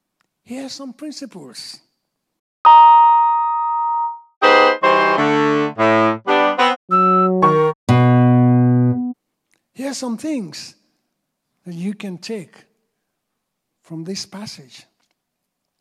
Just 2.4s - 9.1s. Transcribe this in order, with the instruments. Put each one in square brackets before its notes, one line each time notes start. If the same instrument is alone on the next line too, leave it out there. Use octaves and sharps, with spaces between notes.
[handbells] A#5 D#6
[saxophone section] B3 D#4 G4 G#4 B4 C5
E3 G3 D#4 F#4 C5
D3 A3
A2
G3 B3 D4
B3 C4
[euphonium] F#3 [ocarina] E6
[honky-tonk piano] D#3 C#6 [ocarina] A#4
[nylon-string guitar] B2